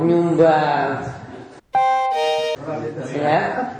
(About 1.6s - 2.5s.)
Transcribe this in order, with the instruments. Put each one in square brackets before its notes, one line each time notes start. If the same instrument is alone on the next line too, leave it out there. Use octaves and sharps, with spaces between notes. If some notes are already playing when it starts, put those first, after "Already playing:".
[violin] C5 [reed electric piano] G5
[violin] A#4 D#5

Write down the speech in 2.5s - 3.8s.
Ya.